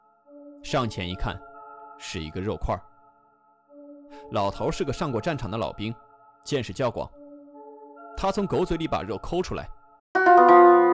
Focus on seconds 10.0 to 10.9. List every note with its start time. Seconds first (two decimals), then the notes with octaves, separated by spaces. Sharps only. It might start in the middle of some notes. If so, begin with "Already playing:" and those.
10.15 F#4
10.26 F4
10.37 B3
10.49 F3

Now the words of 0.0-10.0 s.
上前一看，是一个肉块。老头是个上过战场的老兵，见识较广。他从狗嘴里把肉抠出来，